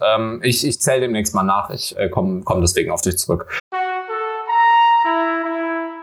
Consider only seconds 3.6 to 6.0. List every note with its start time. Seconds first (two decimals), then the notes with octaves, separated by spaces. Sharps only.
3.73 F#4
4.09 A4
4.47 A#5
5.04 E4
5.43 E4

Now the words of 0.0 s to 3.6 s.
Ähm, ich ich zähle demnächst mal nach. Ich äh, komme komm deswegen auf dich zurück.